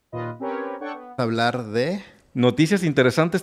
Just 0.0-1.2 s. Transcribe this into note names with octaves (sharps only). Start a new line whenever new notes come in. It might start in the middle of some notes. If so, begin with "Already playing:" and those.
D#2 A#2 F4 B4 D#5
C4 C#4 G4 A#4 B4 C#5
D4 A4 C#5 F#5 G5 C#6
B3